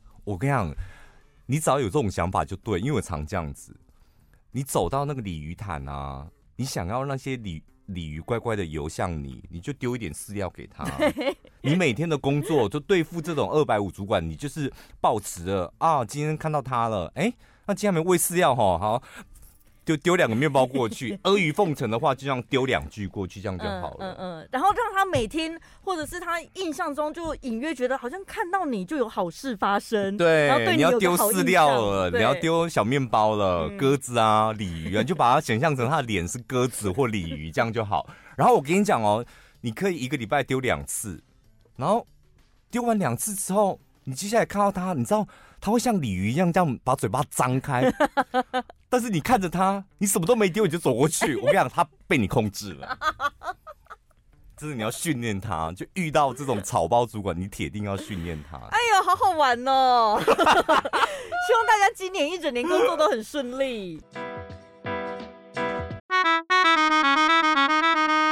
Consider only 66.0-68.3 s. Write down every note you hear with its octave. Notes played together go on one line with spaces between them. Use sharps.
F#4
E4
F#4
E4
D#4
D#4
C#4
D#4
E4
D#4
C#4
D#4
E4
D#4
D#4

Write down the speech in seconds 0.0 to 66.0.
我跟你讲。你只要有这种想法就对，因为我常这样子。你走到那个鲤鱼潭啊，你想要那些鲤鲤鱼乖乖的游向你，你就丢一点饲料给他。你每天的工作就对付这种二百五主管，你就是抱持了啊，今天看到他了，哎，那今天没喂饲料哈，好。就丢两个面包过去，阿谀奉承的话，就这样丢两句过去，这样就好了。嗯嗯，嗯，然后让他每天，或者是他印象中就隐约觉得好像看到你就有好事发生。对，然后对你，你要丢饲料了，你要丢小面包了，鸽子啊、鲤鱼啊，就把它想象成他的脸是鸽子或鲤鱼，这样就好。然后我跟你讲哦，你可以一个礼拜丢两次，然后丢完两次之后，你接下来看到他，你知道他会像鲤鱼一样这样把嘴巴张开。但是你看着他，你什么都没丢，你就走过去。我跟你讲，他被你控制了。就是你要训练他，就遇到这种草包主管，你铁定要训练他。哎呦，好好玩哦！希望大家今年一整年工作都很顺利。